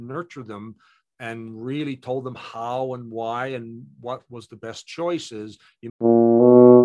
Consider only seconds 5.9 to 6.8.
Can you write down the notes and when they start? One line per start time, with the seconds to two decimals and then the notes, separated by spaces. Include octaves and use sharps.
6.02 A#2
6.40 B2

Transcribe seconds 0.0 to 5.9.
and nurtured them and really told them how and why and what was the best choices. You